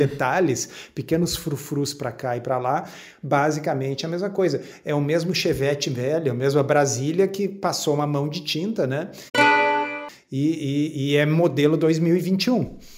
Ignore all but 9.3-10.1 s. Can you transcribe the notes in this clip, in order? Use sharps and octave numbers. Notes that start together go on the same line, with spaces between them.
D4 G#4 B4